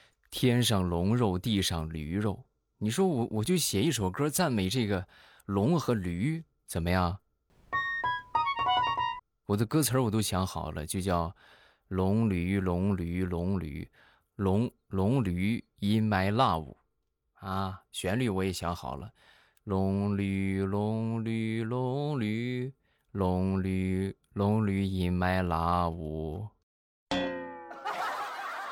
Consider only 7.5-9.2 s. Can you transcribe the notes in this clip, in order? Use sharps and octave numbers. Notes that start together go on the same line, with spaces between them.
C#6 A#6
B5 G#6
A#5 D#6
C#6
A#5 C#6
F#5 B5
B5
A#5
C#6
A#5 B5